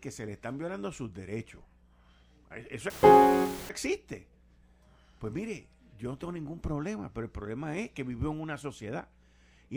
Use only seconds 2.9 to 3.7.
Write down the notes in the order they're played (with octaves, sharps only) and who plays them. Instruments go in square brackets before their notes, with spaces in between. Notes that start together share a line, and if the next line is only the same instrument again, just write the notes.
[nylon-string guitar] F#3 C#4 F#4 C5 [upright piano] G#4